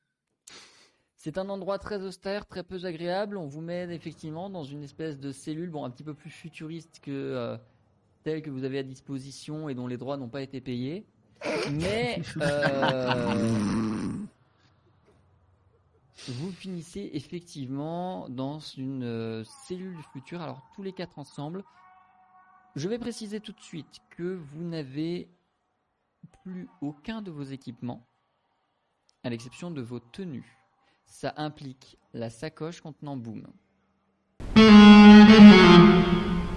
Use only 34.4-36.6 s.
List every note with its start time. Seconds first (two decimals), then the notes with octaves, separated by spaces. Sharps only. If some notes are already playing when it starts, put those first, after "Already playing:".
34.56 A3
34.68 G#3
35.28 A3
35.40 G#3
35.51 F#3
35.63 F3